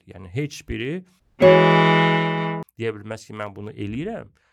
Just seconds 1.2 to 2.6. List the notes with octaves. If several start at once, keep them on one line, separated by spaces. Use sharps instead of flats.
E3 G#3 F#4 C#5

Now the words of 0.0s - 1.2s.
Yəni heç biri